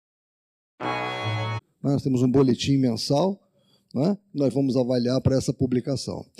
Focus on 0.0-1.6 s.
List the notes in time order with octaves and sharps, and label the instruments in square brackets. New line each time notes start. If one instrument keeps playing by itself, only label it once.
[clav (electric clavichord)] B1 B2 [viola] F#3 G#5
[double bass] A2